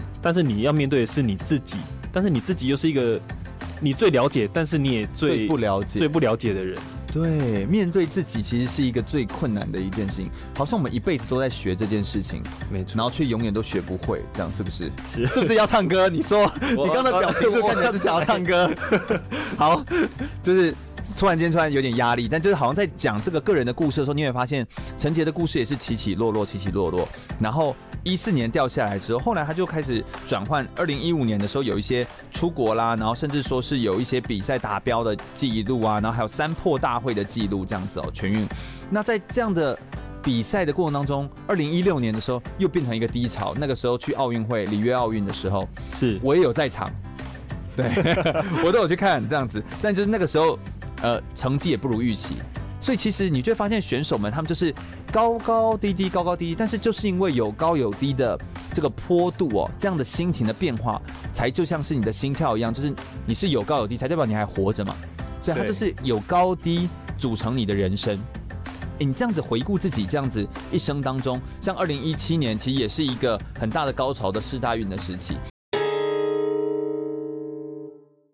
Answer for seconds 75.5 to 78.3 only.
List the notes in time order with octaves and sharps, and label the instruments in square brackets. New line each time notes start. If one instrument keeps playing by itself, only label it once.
[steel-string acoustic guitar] D3 D#4 G#4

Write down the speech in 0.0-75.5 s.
但是你要面对的是你自己，但是你自己又是一个你最了解，但是你也最，最不了解、最不了解的人。对，面对自己其实是一个最困难的一件事情，好像我们一辈子都在学这件事情，没错，然后却永远都学不会，这样是不是？是，是不是要唱歌？你说， 你刚才表情就看起来是想要唱歌。好，就是突然间突然有点压力，但就是好像在讲这个个人的故事的时候，你会发现陈杰的故事也是起起落落，起起落落，然后。一四年掉下来之后，后来他就开始转换。二零一五年的时候，有一些出国啦，然后甚至说是有一些比赛达标的记录啊，然后还有三破大会的记录这样子哦，全运。那在这样的比赛的过程当中，二零一六年的时候又变成一个低潮。那个时候去奥运会里约奥运的时候，是我也有在场，对我都有去看这样子。但就是那个时候，呃，成绩也不如预期。所以其实你就会发现选手们他们就是高高低低，高高低低，但是就是因为有高有低的这个坡度哦，这样的心情的变化，才就像是你的心跳一样，就是你是有高有低，才代表你还活着嘛。所以它就是有高低组成你的人生。你这样子回顾自己这样子一生当中，像二零一七年其实也是一个很大的高潮的世大运的时期，